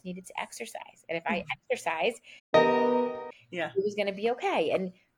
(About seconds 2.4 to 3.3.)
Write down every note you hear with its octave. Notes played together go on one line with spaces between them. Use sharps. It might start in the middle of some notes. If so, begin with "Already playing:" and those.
B3 G4 A#4 D#5